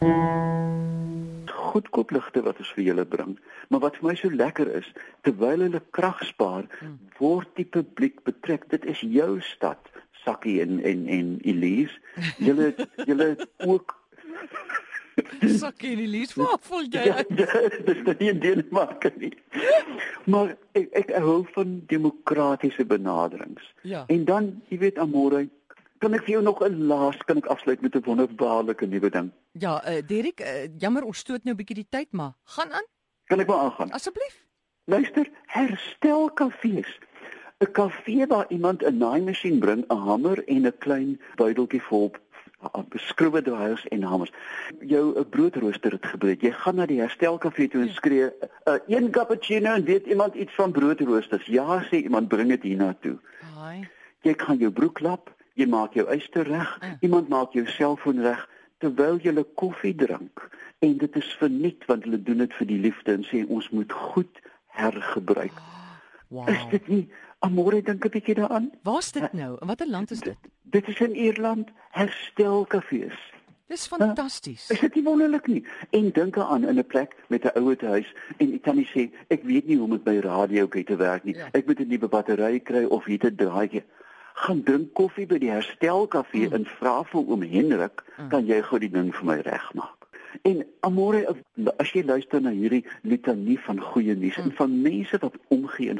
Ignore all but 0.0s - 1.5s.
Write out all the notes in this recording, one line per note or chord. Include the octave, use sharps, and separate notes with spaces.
E3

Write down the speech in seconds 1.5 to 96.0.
goedkoop ligte wat ons vir julle bring. Maar wat vir my so lekker is, terwyl hulle krag spaar, Hmm. word die publiek betrek. Dit is jou stad, Sakkie en en en Elise. Julle julle ook Sakkie en Elise, waar voel jy? ja, ja, dis nou nie in Denemarke nie. Maar ek ek hou van demokratiese benaderings. Ja. En dan, jy weet Amore, kan ek vir jou nog 'n laas kan ek afsluit met 'n wonderbaarlike nuwe ding. Ja, uh, Derek, uh, jammer ons stoot nou 'n bietjie die tyd, maar gaan aan Kan ek maar aangaan? asseblief. Luister, herstel kafees. 'n Kafee waar iemand 'n naaimasjien bring, 'n hamer en 'n klein buideltjie vol uh, skroewedraaiers en hamers. Jou 'n broodrooster het gebreek. Jy gaan na die herstelkafee toe en skree, uh, "Een cappuccino en weet iemand iets van broodroosters?" Ja, sê iemand, bring dit hiernatoe. Haai. Jy gaan jou broek lap, jy maak jou yster reg, Mm. iemand maak jou selfoon reg terwyl jy 'n koffie drink. En dit is verniet want hulle doen dit vir die liefde en sê ons moet goed hergebruik. Wow. Is dit nie Amore dink 'n bietjie daaraan? Waar's dit nou? In watter land is dit? Dit is in Ierland herstelkafees. Dis fantasties. Is dit nie wonderlik nie? En dink aan in 'n plek met 'n ouer huis en jy kan nie sê ek weet nie hoe om met my radio te werk nie. Ja. Ek moet 'n nuwe battery kry of hier te draai. Gaan drink koffie by die herstelkafee Mm. en vra vir oom Hendrik, kan jy gou die ding vir my regmaak? En Amore, as jy luister na hierdie litanie van goeie nuus en van mense wat omgee en